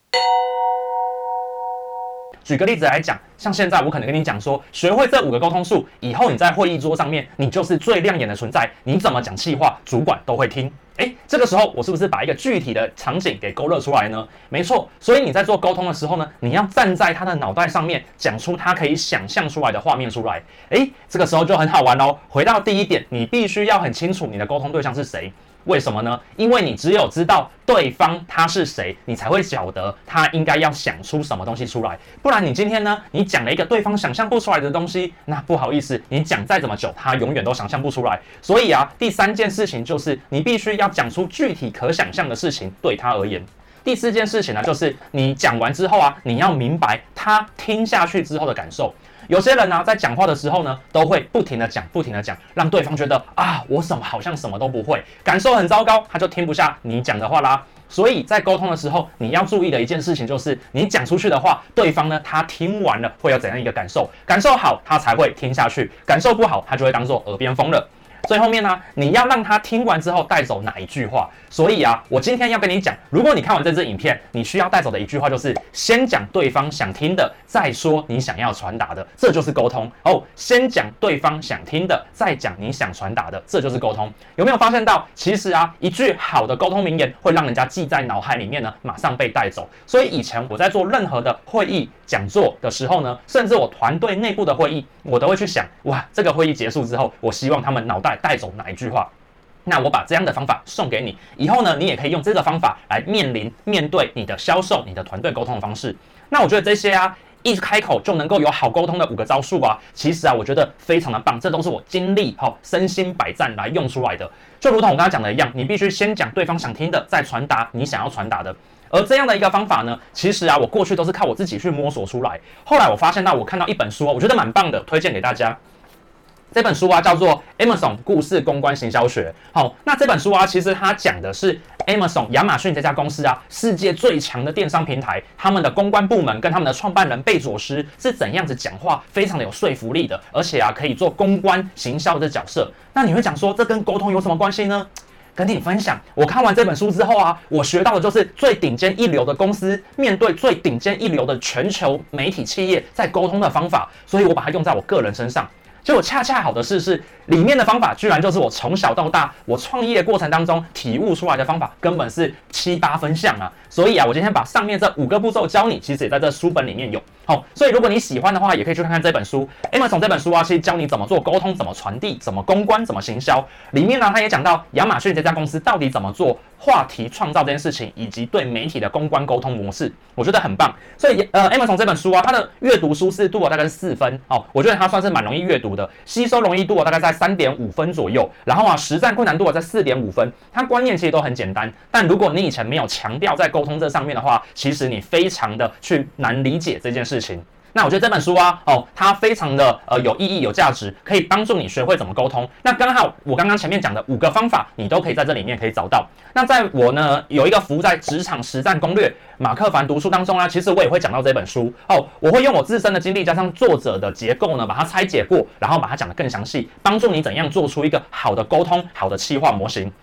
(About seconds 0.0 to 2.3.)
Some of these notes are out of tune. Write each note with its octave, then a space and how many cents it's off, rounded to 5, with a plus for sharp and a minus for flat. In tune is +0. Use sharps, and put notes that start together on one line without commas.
B4 +30 F#5 +0 A#5 +0